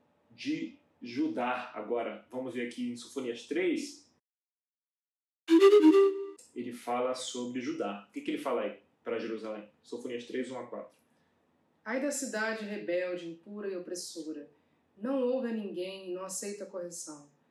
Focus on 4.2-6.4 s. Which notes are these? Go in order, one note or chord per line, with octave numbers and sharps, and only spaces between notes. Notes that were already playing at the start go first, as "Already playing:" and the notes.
E4
G4
G#4
D#4
G4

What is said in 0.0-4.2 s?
de Judá. Agora, vamos ver aqui em Sofonias 3,